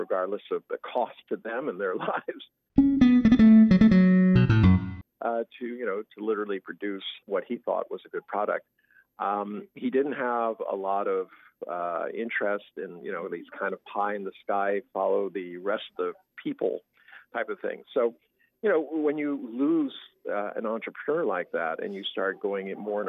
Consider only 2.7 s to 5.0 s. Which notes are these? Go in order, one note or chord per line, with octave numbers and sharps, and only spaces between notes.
C#4
B3
A3
B3
A3
F#3
A3
F#3
B2
A2
F#2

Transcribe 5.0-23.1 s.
uh, to, you know, to literally produce what he thought was a good product. Um, he didn't have a lot of uh, interest in you know these kind of pie in the sky, follow the rest of the people type of thing. So, you know, when you lose uh, an entrepreneur like that and you start going in more in